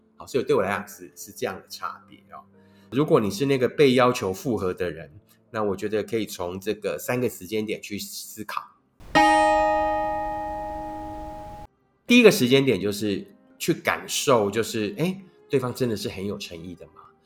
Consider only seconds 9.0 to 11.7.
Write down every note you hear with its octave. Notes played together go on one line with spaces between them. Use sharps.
D#4 G#5 A#6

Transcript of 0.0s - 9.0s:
好，所以对我来讲是是这样的差别哦。如果你是那个被要求复合的人。那我觉得可以从这个三个时间点去思考。